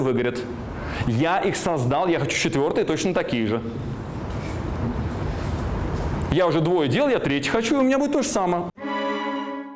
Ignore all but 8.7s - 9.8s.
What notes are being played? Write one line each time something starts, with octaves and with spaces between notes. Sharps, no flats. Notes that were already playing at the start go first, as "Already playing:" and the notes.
G#3 C#4 D4 B5